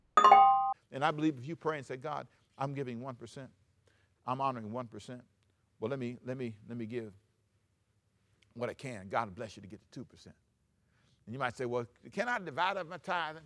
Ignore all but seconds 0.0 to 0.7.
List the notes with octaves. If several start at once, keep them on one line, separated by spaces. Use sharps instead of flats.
D#6
C6
G5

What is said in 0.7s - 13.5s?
And I believe if you pray and say, God, I'm giving 1%, I'm honoring 1%, well, let me, let me, let me give what I can. God bless you to get to 2%. And you might say, well, can I divide up my tithe?